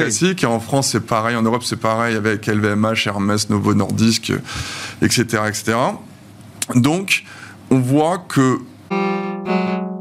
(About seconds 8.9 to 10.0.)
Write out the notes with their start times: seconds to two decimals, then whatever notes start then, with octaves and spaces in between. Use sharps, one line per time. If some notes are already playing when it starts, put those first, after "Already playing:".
Already playing: F3 G3
9.46 F#3 G#3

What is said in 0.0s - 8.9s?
classiques. Et en France, c'est pareil. En Europe, c'est pareil avec LVMH, Hermès, Novo Nordisk, etc., etc. Donc, on voit que